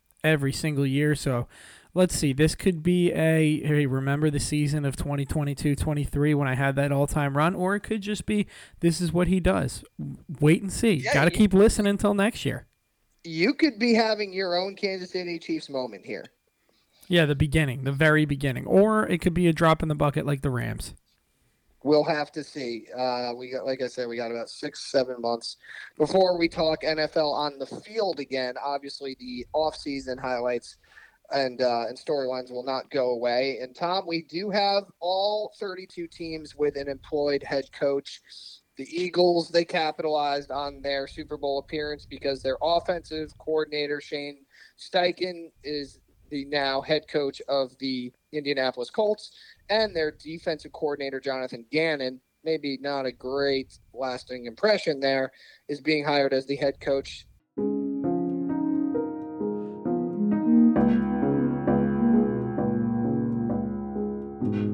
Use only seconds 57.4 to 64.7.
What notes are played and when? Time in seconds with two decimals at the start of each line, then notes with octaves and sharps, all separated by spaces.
57.58 G#3 C#4
58.04 F3
58.49 D#4
58.95 A#4
59.40 G#3
59.85 F3 B3
60.16 G#3
60.31 D#4
60.46 A#3
60.76 C#2 A#3
61.07 B3
61.22 C#3
61.37 B3
61.67 C#2 B3
61.98 A#3
62.13 G#3
62.28 B2
62.58 C#2 A#2
63.04 C#3
63.50 C#2
63.95 G#3
64.40 G#2 B2